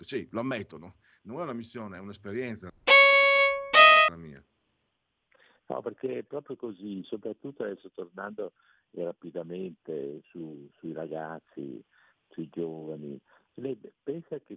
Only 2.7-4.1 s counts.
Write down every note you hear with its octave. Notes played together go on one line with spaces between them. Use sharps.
C#5
D#5 E5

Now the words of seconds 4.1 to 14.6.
la mia. No, perché è proprio così, soprattutto adesso tornando rapidamente su, sui ragazzi, sui giovani, lei pensa che